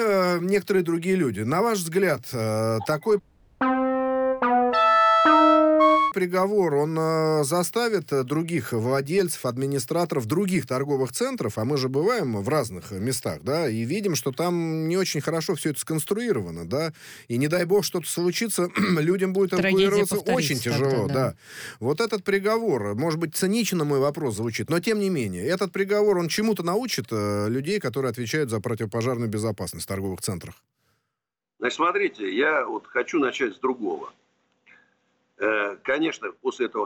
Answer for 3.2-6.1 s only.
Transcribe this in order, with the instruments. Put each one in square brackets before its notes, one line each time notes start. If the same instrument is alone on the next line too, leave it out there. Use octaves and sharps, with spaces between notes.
[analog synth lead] C4
B3
[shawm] E5 [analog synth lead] A5
[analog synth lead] D#4
[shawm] C#6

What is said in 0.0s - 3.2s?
э, некоторые другие люди. На ваш взгляд, э, такой